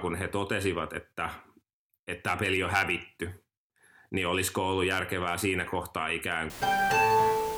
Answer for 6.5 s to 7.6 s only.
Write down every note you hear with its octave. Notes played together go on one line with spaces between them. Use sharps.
G3 G5
A2 A5
E3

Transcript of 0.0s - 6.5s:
kun he totesivat, että, että tämä peli on hävitty, niin olisiko ollut järkevää siinä kohtaa ikään